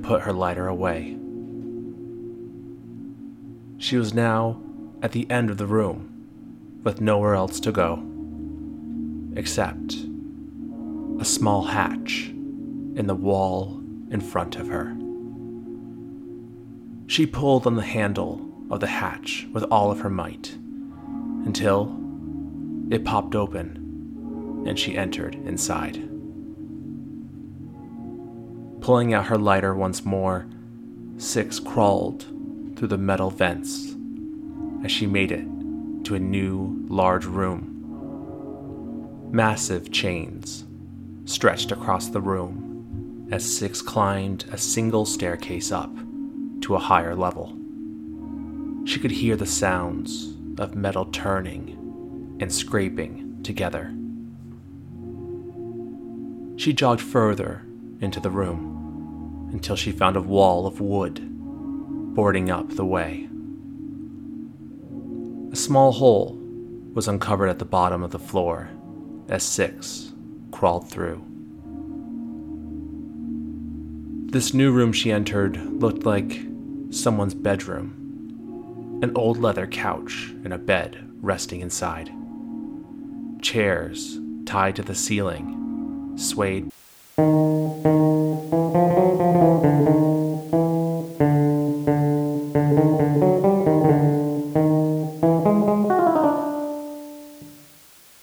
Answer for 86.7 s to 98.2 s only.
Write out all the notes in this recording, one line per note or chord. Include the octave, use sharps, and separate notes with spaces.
D#3
D#3
E3
F3
F3
F#3
F3
F3
E3
D3
D#3
E3
D3
D3
D3
D#3
D3
F#3
G3
D#3
D#3
D3
D#3
E3
G#3
G#3
F#4
F4
E4
D#4
D4